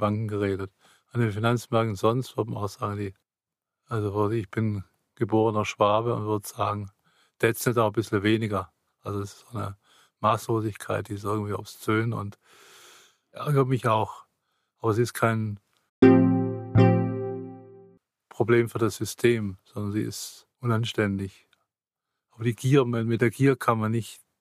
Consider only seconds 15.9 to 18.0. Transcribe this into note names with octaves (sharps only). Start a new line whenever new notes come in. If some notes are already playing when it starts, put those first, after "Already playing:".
A2 F3 C4 G4
A2 F3 C4 G4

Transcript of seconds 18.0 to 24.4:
Problem für das System, sondern sie ist unanständig. Aber die Gier, mit der Gier kann man nicht